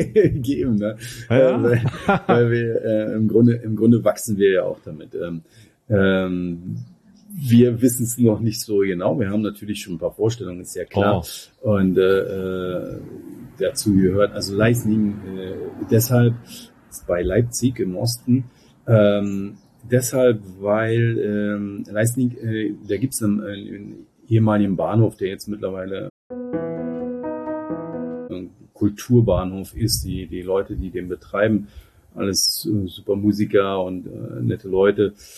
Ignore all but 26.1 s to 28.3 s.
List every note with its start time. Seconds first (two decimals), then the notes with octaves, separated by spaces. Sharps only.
26.30 B3
26.53 E3
26.77 B3
27.00 B3
27.23 D#4
27.46 D#4
27.70 E3
27.93 B3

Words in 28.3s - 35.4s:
ein Kulturbahnhof ist. Die, die Leute, die den betreiben, alles äh, super Musiker und äh, nette Leute,